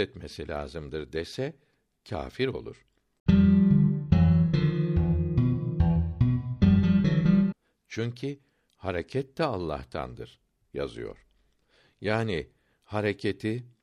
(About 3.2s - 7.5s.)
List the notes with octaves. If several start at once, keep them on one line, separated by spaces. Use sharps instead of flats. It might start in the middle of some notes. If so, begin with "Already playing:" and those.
F2 F3 G3
D3
F2 E3 F#3
D3 D#3 F3
E2
B2
E2
B2
F#2 F3 G3
F3 G3
D3 E3 F#3
F3 G3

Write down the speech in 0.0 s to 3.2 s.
etmesi lazımdır dese kafir olur.